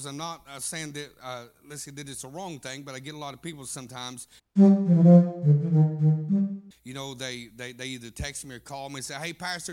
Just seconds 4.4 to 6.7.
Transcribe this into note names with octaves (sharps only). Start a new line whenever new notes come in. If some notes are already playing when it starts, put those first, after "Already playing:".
G3
F3
E3
F3
D3
E3
D#3
D#3
G3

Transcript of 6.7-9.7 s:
You know, they they they either text me or call me and say, "Hey, pastor,